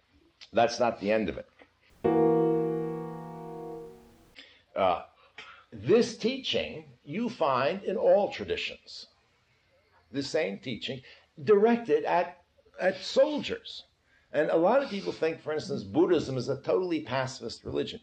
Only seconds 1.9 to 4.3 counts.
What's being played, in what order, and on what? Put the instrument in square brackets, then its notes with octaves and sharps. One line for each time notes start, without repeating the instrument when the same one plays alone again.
[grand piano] E3 A#3 F#4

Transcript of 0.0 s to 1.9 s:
that's not the end of it.